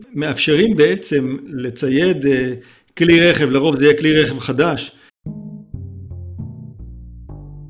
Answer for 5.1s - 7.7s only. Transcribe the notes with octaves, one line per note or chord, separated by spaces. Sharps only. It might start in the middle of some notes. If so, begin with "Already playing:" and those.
D#3 G#3 A3
F#2 C3
F2
G2 B2 D#3 A3
A#1
G1 D3